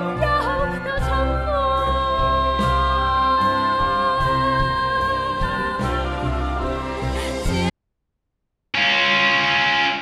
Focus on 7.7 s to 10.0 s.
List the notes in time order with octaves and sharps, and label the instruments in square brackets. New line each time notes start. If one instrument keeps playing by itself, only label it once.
[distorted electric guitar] C#4 F4